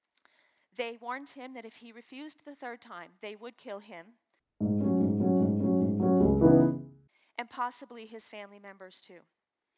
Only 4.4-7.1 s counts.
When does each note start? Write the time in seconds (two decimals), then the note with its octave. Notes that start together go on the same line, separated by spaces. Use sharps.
4.60 G#2
4.81 F#3 C#4
5.00 G#2
5.20 F#3 C#4
5.40 G#2
5.60 F#3 C#4
5.80 G#2
6.00 F#3 C#4
6.20 C#2
6.40 C#3 E3 B3 D#4